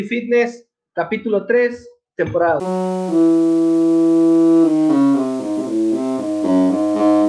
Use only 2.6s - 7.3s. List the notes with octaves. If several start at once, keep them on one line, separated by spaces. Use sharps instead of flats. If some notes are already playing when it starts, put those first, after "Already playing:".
Already playing: F#3
E3
D#3
C#3
C3
G#2
C3
A2
C3
G#2
F#2
G#2
G#2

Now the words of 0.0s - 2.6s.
Fitness, capítulo 3, temporada